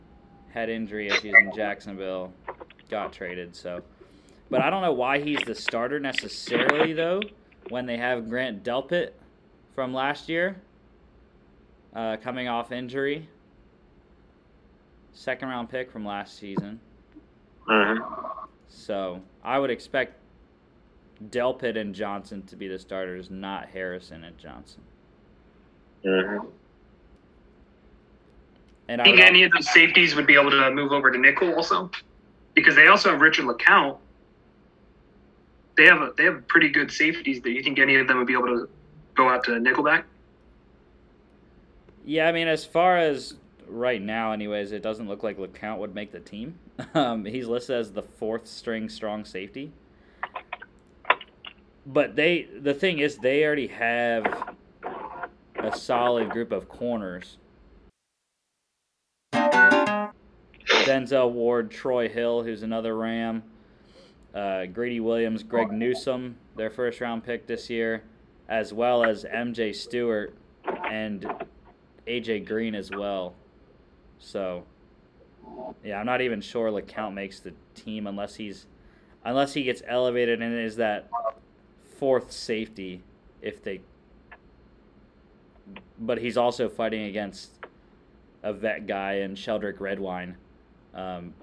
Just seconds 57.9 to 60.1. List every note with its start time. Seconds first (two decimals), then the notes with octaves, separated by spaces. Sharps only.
59.33 D3 A#3 C4 D4 D#4
59.52 F#3 G3 B3 F#4 B4 A5
59.71 C#4 D4 F4 G4
59.86 G#3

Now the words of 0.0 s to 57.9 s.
had injury issues in Jacksonville, got traded. So, but I don't know why he's the starter necessarily though. When they have Grant Delpit from last year, uh, coming off injury second round pick from last season. Mhm. So I would expect Delpit and Johnson to be the starters, not Harrison and Johnson. Mhm. And I I think any of those safeties would be able to move over to nickel also, because they also have Richard LeCounte. They have a, they have pretty good safeties. Do you think any of them would be able to go out to nickelback? yeah, I mean, as far as right now, anyways, it doesn't look like LeCounte would make the team. Um, he's listed as the fourth string strong safety. But they, the thing is, they already have a solid group of corners.